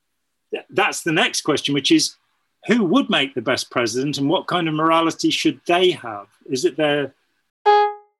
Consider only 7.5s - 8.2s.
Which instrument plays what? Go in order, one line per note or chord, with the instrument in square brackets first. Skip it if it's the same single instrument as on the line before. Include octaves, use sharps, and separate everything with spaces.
[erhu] G#4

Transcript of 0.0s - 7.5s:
th- that's the next question, which is who would make the best president and what kind of morality should they have? Is it their,